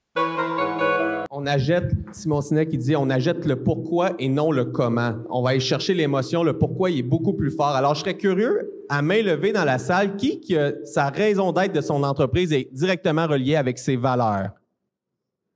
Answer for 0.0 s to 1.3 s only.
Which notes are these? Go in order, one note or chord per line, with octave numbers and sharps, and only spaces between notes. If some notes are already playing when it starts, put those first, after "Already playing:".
E3 B4 C#5
E3 A#4 C5
G#2 B4 C#5
G#2 B4 C#5
E3